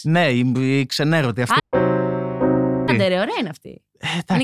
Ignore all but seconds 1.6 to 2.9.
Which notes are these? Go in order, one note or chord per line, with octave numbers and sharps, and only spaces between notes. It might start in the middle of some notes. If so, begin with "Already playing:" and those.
C3 F#3 C4 D#4
C3 F#3 C4 D#4